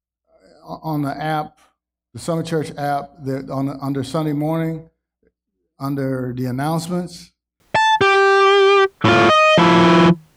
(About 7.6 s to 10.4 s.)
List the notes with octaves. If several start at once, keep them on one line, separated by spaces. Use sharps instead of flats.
A5
G4
A2 F4
D#5
F3 E4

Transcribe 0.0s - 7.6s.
uh, on the app the Summit Church app that on under Sunday morning, under the announcements,